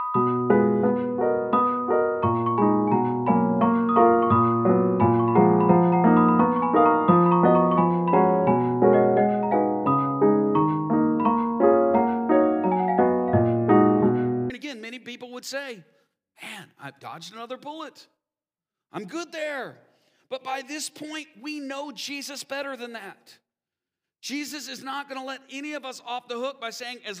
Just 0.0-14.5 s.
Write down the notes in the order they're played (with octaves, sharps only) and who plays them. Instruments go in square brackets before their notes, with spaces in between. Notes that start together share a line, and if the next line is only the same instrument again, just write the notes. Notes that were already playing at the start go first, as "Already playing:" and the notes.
Already playing: [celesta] B5 D#6
[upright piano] B2 [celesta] B5 D#6
[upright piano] G#3 B3 F4 B4
B3
F#4 A#4 D#5
[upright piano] B3 [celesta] B5 D#6
[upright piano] F#4 A#4 D#5
[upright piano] A#2 [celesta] A#5 C#6
[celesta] C#6
[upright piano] G#3 D#4 [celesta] G#5 B5
[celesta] G#5
[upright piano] B2 [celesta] F#5 A#5
[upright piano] F#3 A#3 C#4 [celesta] G#5 B5
[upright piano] A#3 [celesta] A#5 C#6
[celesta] D#6
[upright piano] F4 A#4 F5 [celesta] A#5 C#6
[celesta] C#6
[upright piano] A#2 [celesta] B5 D#6
[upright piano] F#3 B3
[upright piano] A#2 [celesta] G#5 B5
[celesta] C#6
B5
[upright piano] F3 G#3 [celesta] F#5 A#5
[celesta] B5
[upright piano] F3 [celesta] F#5 A#5
[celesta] F#5 A#5
[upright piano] A#3 D#4
[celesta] B5 D#6
B5
[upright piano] B3 [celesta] A#5 C#6
[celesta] C#6
G#5 B5
[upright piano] D#4 A#4 F5 [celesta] D#6
[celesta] A#5 C#6
[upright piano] F3 [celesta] B5 D#6
[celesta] B5
A#5 C#6
[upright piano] B3 F#4 B4 D#5
[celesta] A#5 C#6
C#6
[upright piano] F3 [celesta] G#5 B5
[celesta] B5
[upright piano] G#3 C#4 F#4 C#5 [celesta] F#5 A#5
[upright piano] B2 [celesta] G#5 B5
[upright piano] G#3 C#4 F#4 A#4
[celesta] D#5 F#5
[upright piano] G#3 [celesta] D#5 F#5
[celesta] A#5
[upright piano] D#4 F#4 B4 [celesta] F5 G#5
[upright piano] C#3 [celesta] B5 D#6
[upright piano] G#3 D#4 G#4
[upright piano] D#3 [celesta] A#5 C#6
[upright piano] A#3 D#4
[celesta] B5
[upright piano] A#3 [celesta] A#5 C#6
[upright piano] C#4 F4 G#4
[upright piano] A#3 [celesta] F#5 A#5
[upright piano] D#4 F#4 C#5
[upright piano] F#3 [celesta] A#5
[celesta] G#5
F#5
F5 G#5
[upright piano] B3 F#4 [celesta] D#5 F#5
[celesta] F5
[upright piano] A#2 [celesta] D#5
[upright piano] G#3 D#4 F#4
B2